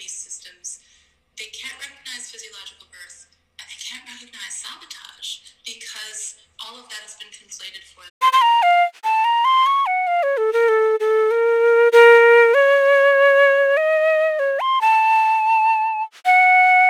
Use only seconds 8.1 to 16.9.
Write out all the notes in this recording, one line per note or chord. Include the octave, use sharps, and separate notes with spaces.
C6
C6
A#5
F5
A5
A#5
C6
C#6
F#5
F5
C#5
A4
A#4
A4
A4
A#4
A#4
C#5
D#5
C#5
C6
A5
F#5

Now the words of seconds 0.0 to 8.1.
these systems, they can't recognize physiological birth and they can't recognize sabotage because all of that has been conflated for